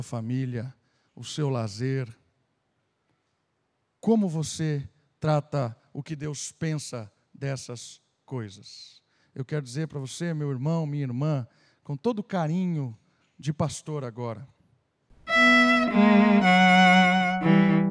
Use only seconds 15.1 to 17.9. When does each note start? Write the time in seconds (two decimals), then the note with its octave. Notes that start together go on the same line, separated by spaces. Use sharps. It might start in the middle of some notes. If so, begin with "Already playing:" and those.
15.30 B3 E5
15.89 G#3 A#3
16.44 F#3 F#5
17.42 E3 G3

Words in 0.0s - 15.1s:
família, o seu lazer? Como você trata o que Deus pensa dessas coisas? Eu quero dizer para você, meu irmão, minha irmã, com todo carinho de pastor agora,